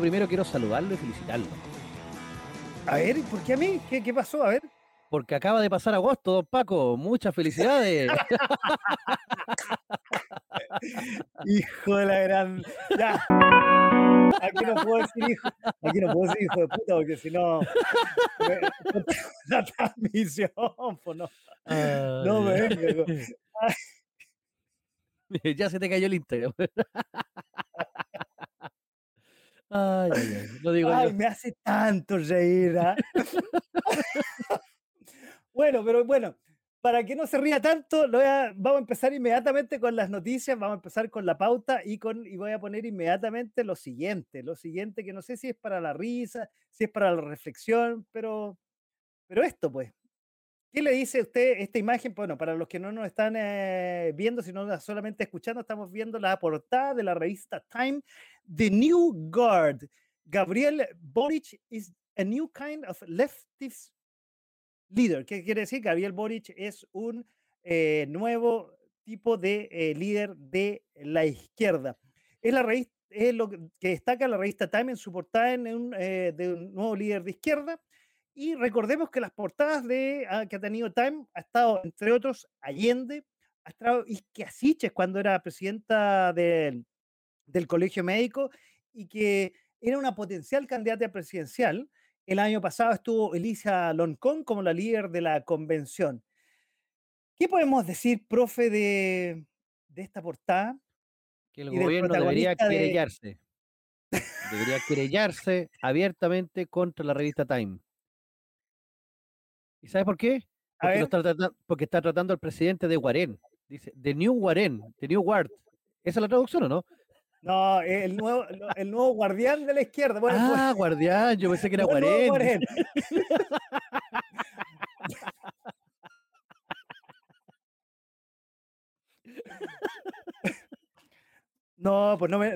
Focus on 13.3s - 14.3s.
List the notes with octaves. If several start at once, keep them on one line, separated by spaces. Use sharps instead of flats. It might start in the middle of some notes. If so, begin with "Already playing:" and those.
Already playing: F#3 B3 D4
C#5
B4
C#5
F#3 B3 D4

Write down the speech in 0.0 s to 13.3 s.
primero quiero saludarlo y felicitarlo. A ver, ¿por qué a mí? ¿Qué, qué pasó? A ver. Porque acaba de pasar agosto, don Paco. Muchas felicidades. hijo de la gran. Ya,